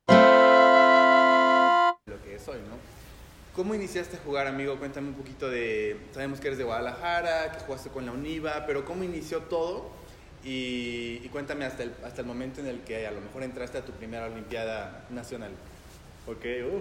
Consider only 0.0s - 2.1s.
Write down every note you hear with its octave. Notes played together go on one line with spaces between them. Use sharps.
A3 C4 F4 C5 E5 F5 B5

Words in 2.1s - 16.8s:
lo que es hoy, ¿no? ¿Cómo iniciaste a jugar, amigo? Cuéntame un poquito de... Sabemos que eres de Guadalajara, que jugaste con la UNIVA, pero ¿cómo inició todo? Y, cuéntame hasta el, hasta el momento en el que a lo mejor entraste a tu primera Olimpiada Nacional. Ok,